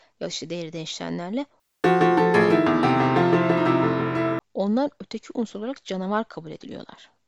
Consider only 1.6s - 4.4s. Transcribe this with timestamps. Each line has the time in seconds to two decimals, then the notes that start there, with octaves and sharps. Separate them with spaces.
1.84 F3 F#4
2.01 F3 F#4
2.17 F3 A4
2.34 A1 G#4
2.50 D#3 E4
2.66 E2
2.83 C3 G4
3.00 C3
3.16 F3 F4
3.33 F3 E4
3.49 F3 E4
3.57 D#4
3.65 C3 E4
3.82 F1
3.98 F1
4.15 E4